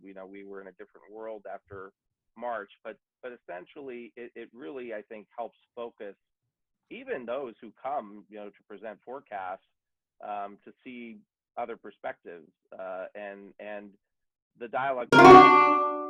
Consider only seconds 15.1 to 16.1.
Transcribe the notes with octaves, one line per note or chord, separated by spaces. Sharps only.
A#4
F4
F#4
D4